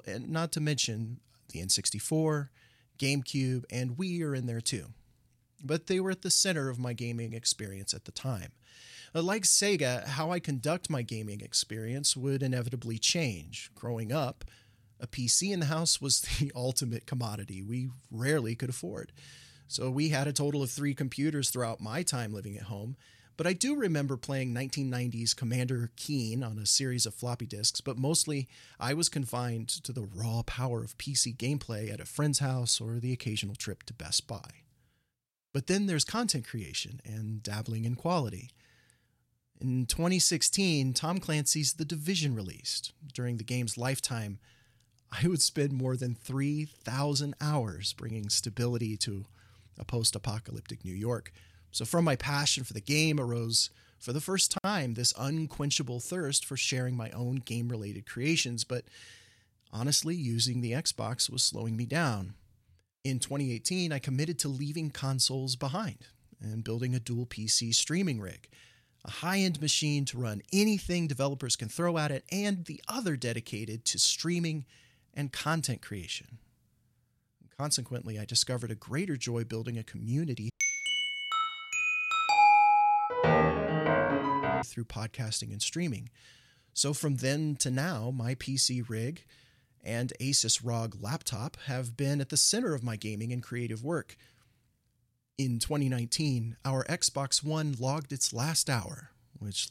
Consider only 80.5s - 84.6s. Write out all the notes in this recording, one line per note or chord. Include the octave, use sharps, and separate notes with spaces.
C#7
F#7
E6
D#7
E6
G#5
B4
D#2
C#4
G#3
D#3
G1
C#3
B5
C2